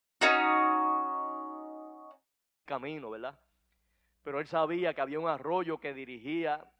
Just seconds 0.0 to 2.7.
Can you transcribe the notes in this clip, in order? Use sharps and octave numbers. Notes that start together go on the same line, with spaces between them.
C#4 D#4 F#4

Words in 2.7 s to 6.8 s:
camino, ¿verdad? Pero él sabía que había un arroyo que dirigía,